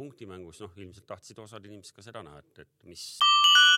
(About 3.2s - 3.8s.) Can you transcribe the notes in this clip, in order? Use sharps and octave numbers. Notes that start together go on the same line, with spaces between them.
D6 G7
F#7
F#6